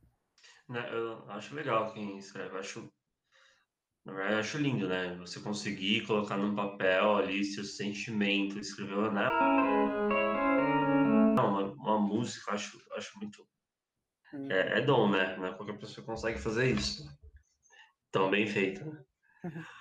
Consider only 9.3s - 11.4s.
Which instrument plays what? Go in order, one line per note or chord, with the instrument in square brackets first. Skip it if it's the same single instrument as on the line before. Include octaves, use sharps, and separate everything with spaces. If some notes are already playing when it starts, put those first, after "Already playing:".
Already playing: [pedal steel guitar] E4 A#4
C#4
C5
G#3 B4
G#3
E4 C#5
C#4 C5
D3 A#4
C#4
A3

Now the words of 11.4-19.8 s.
uma, uma música, acho, acho muito. É, é, dom, né? Não é qualquer pessoa consegue fazer isso. Tão bem feito, né?